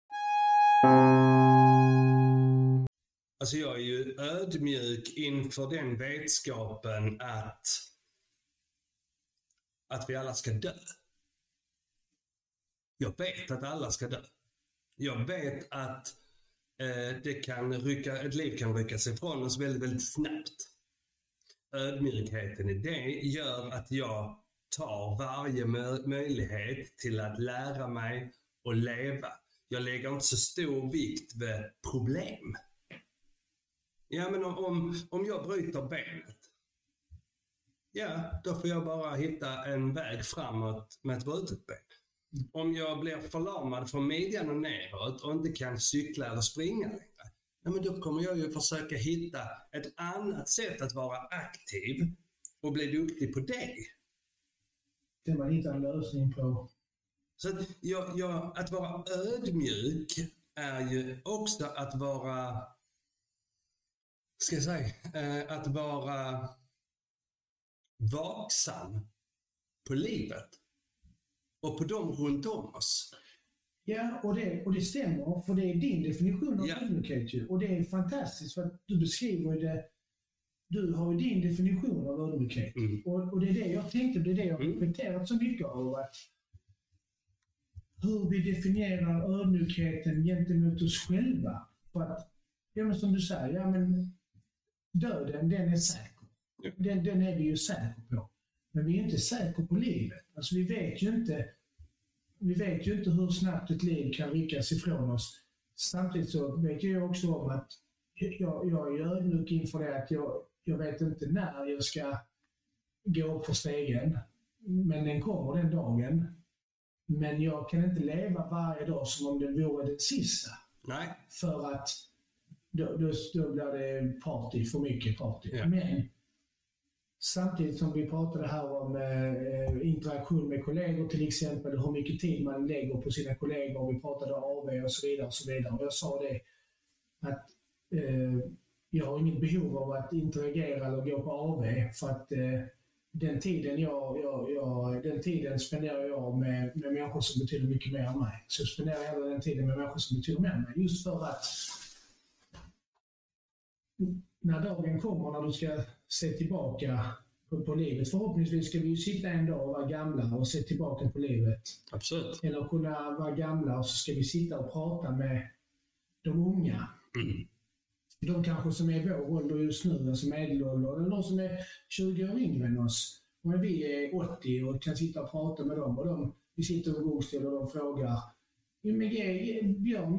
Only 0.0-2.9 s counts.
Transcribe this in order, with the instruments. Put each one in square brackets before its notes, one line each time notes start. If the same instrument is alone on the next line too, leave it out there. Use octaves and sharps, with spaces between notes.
[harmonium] G#5
[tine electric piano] C3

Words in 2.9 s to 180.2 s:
Alltså jag är ju ödmjuk inför den vetskapen att, att vi alla ska dö. Jag vet att alla ska dö. Jag vet att eh, det kan rycka, ett liv kan ryckas ifrån oss väldigt, väldigt snabbt. Ödmjukheten i det gör att jag tar varje mö- möjlighet till att lära mig och leva. Jag lägger inte så stor vikt vid problem. Ja, men om- om, jag bryter benet. Ja, då får jag bara hitta en väg framåt med ett brutet ben. Om jag blir förlamad från midjan och neråt och inte kan cykla eller springa längre. Ja, men då kommer jag ju försöka hitta ett annat sätt att vara aktiv och bli duktig på det. Det man hittar en lösning på. Så att, jag, jag, att vara ödmjuk är ju också att vara, ska jag säga, eh, att vara vaksam på livet och på dem runt om oss. Ja, och det, och det stämmer, för det är din definition av Ja. ödmjukhet ju. Och det är fantastiskt, för att du beskriver det. Du har ju din definition av ödmjukhet. Mm. Och, och det är det jag tänkte, det är det jag har Mm. reflekterat så mycket över. Hur vi definierar ödmjukheten gentemot oss själva. För att, ja men som du säger, ja men döden den är säker. Den, den är vi ju säkra på. Men vi är inte säkra på livet. Alltså vi vet ju inte vi vet ju inte hur snabbt ett liv kan ryckas ifrån oss. Samtidigt så vet jag också om att jag, jag är ödmjuk inför det att jag, jag vet inte när jag ska gå upp för stegen. Men den kommer den dagen. Men jag kan inte leva varje dag som om den vore den sista. Nej, För att då, då, då blir det party, för mycket party. Ja. Men samtidigt som vi pratade här om eh, interaktion med kollegor till exempel, hur mycket tid man lägger på sina kollegor. Vi pratade AV och så vidare. Och så vidare. Och jag sa det att eh, jag har inget behov av att interagera eller gå på AV för att eh, den tiden, jag, jag, jag, den tiden spenderar jag med, med människor som betyder mycket mer än mig. Så jag spenderar jag hellre den tiden med människor som betyder mer än mig. Just för att när dagen kommer när du ska se tillbaka på, på livet. Förhoppningsvis ska vi ju sitta en dag och vara gamla och se tillbaka på livet. Absolut. Eller kunna vara gamla och så ska vi sitta och prata med de unga. Mm. De kanske som är i vår ålder just nu, alltså medelålder, eller de som är 20 år yngre än oss. Och vi är 80 och kan sitta och prata med dem och de, vi sitter i en och de frågar "Jo, men ge, ge, Björn,